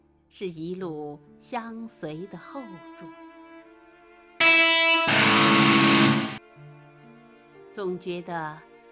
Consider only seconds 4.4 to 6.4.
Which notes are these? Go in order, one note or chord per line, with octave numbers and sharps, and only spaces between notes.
E4
C#2 A2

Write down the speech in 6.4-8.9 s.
总觉得，